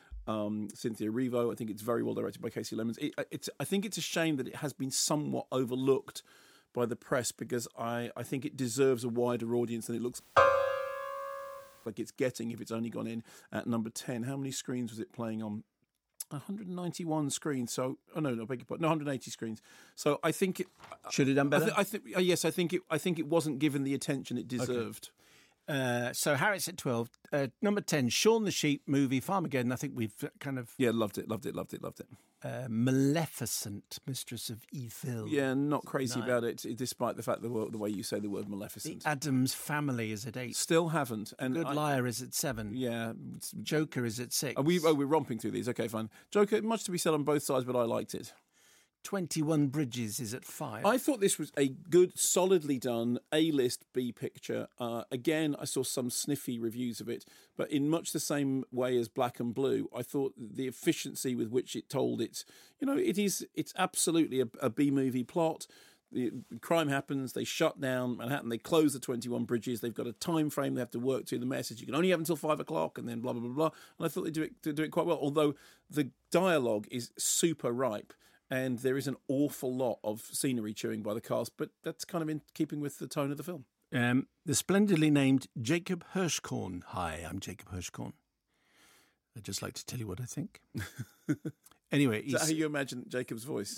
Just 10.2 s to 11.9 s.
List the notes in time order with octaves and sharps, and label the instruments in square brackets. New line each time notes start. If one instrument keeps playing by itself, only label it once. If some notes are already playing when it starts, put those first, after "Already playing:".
[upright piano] C5 C#5 D6 D#6 F6 G6